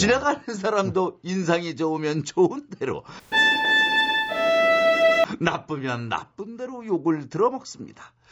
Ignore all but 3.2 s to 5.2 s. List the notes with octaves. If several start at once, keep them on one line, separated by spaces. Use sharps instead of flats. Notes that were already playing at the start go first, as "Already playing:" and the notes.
A5
A5
E5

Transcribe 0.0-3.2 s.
지나가는 사람도 인상이 좋으면 좋은 대로,